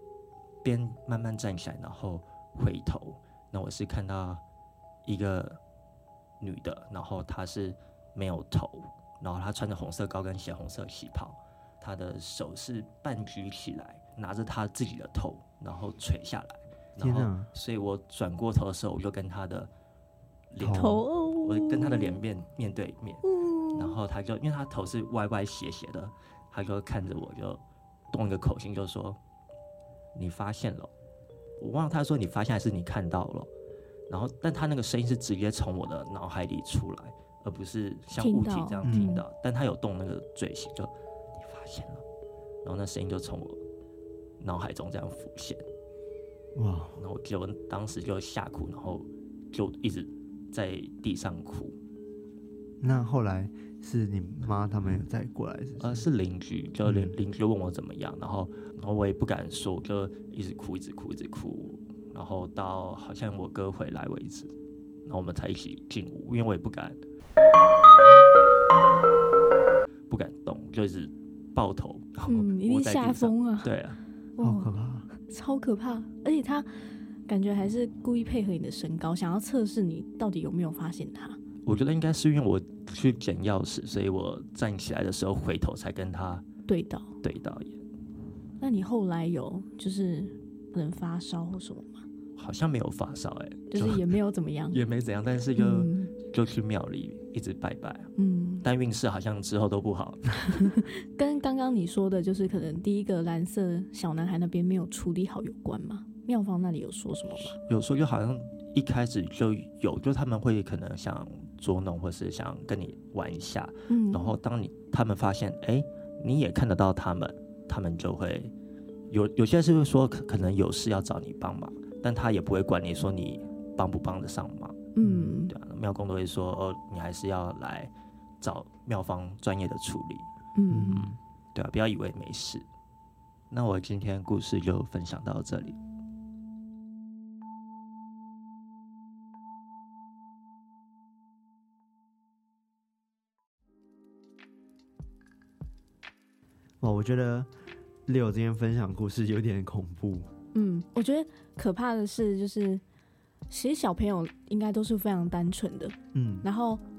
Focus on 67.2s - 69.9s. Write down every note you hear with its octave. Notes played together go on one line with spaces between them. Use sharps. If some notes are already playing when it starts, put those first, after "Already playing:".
D#5
C#6
D#6
C#5
D#6
B4
C6
C5
A#4
A#4
C5
C5